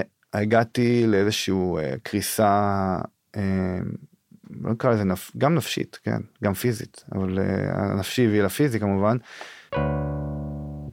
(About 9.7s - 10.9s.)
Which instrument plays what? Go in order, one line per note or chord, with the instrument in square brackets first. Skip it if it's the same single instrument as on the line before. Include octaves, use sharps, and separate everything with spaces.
[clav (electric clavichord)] D2 B4 C#5